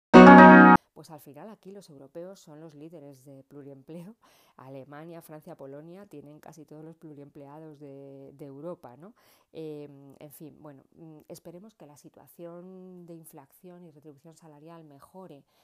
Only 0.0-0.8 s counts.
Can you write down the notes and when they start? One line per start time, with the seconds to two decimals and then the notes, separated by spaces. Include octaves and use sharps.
0.14 F#3 B3 D#4 F#4 C#5
0.26 C#4
0.38 D#4